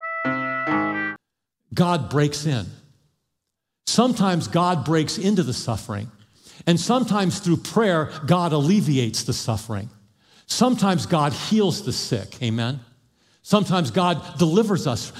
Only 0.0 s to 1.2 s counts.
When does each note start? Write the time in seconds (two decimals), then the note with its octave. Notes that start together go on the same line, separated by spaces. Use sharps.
0.03 E5
0.25 C3
0.67 G#2 D#3
0.93 G4